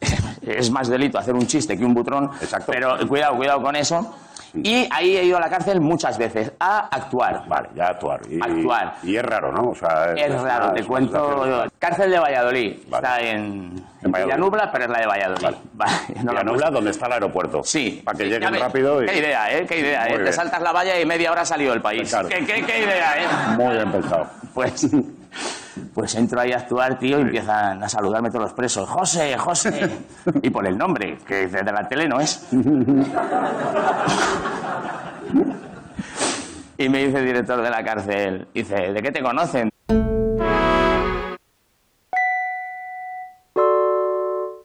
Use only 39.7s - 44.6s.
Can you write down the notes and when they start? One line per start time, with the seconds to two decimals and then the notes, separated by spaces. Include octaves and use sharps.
39.89 D#1 B1 A3
40.41 F#3 B3 E4 G#4
42.13 F#5 B6
43.56 F#4 A4 D5 C6 E6